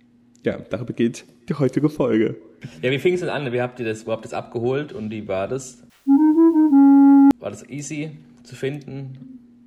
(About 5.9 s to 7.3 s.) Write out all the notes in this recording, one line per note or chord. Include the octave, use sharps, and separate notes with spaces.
C#4
D#4
E4
D#4
C#4